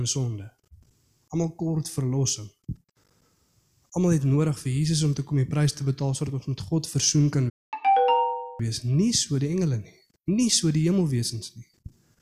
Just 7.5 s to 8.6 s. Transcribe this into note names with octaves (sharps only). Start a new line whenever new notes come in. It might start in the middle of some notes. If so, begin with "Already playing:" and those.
A5
G5
B4
A#5